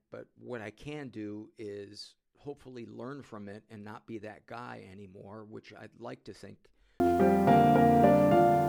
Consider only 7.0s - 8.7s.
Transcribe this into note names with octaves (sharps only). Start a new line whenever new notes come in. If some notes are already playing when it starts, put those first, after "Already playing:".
Already playing: F2 F4
F3 G3 G4
D3 A#3 A#4
F2 A#3 A#4
G3 D4 D5
D3 F4 F5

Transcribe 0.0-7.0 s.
But what I can do is hopefully learn from it and not be that guy anymore, which I'd like to think